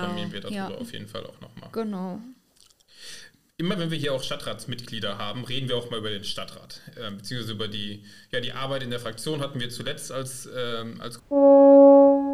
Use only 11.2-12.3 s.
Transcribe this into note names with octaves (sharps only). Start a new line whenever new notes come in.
C#4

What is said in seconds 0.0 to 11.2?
informieren wir darüber ja. auf jeden Fall auch noch mal. Genau. Immer wenn wir hier auch Stadtratsmitglieder haben, reden wir auch mal über den Stadtrat, äh, beziehungsweise über die, ja, die Arbeit in der Fraktion hatten wir zuletzt als, ähm, als